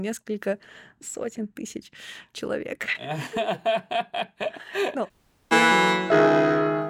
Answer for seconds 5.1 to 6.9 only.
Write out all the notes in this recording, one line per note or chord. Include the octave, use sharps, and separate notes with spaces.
E3 A#3 A4
F#3
C#2 D#3 G#4 E5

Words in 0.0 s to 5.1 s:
несколько сотен тысяч человек. Ну,